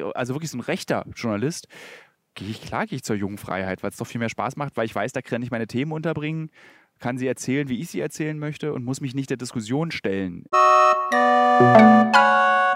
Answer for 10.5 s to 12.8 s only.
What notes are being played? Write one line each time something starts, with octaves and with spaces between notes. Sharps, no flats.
F#4 D#5 E6
B3 D5 A#6
B2
A3 F#5
C#5 F#5 G#5 B5 F6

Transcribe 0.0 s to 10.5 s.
also wirklich so ein rechter Journalist, gehe ich, klar gehe ich zur jungen Freiheit, weil es doch viel mehr Spaß macht, weil ich weiß, da kann ich meine Themen unterbringen, kann sie erzählen, wie ich sie erzählen möchte und muss mich nicht der Diskussion stellen